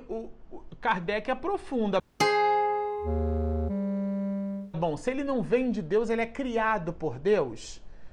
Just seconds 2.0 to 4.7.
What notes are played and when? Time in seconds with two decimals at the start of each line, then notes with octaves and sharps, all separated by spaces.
2.20 G#4 C5
3.01 D#2
3.69 G3